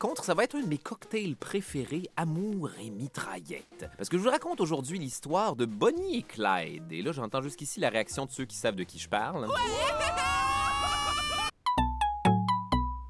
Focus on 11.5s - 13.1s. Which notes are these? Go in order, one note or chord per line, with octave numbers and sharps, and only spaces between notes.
B5
B1 A5
G#5
A2 F#3 G#5
B5
B1 B5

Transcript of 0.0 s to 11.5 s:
contre, ça va être un de mes cocktails préférés, amour et mitraillette. Parce que je vous raconte aujourd'hui l'histoire de Bonnie et Clyde. Et là, j'entends jusqu'ici la réaction de ceux qui savent de qui je parle.